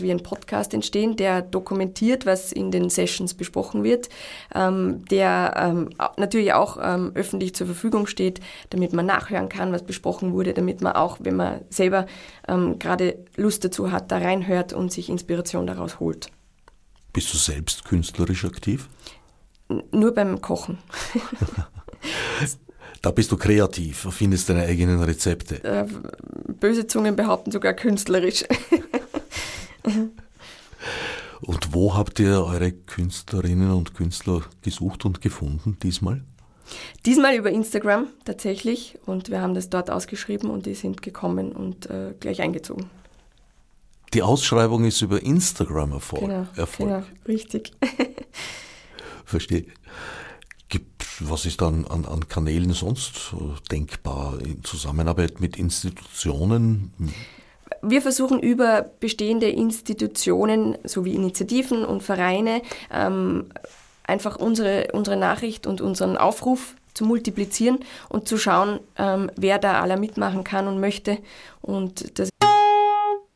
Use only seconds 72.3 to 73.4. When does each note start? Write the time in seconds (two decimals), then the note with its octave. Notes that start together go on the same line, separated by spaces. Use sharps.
72.42 G#4